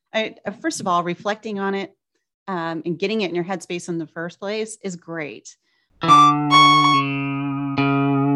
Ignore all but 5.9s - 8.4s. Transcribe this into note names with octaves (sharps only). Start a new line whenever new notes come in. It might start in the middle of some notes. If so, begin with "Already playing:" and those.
E3
D3 D6
C#6
C#3
C#3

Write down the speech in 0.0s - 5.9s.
I, uh, first of all reflecting on it um, and getting it in your headspace in the first place is great